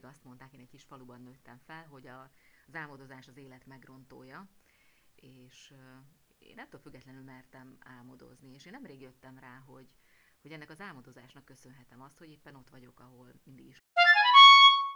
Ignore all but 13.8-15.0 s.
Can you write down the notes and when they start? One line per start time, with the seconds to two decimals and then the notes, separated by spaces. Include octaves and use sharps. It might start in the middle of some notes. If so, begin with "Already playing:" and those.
13.96 F5
14.06 A6
14.15 G#5
14.24 B5
14.33 C#6